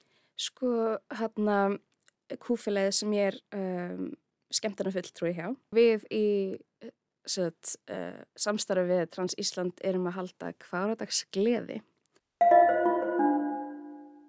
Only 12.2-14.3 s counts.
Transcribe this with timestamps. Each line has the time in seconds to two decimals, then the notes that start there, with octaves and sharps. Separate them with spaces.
12.41 F5
12.51 F4 D#5
12.69 C5
12.85 F4
13.02 C5
13.19 D4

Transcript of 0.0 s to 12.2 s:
Sko, hérna, kúfilegið sem ég er um, skemmtana fulltrúi hjá. Við í set, uh, samstarfi við Trans Ísland erum að halda kváradags gleði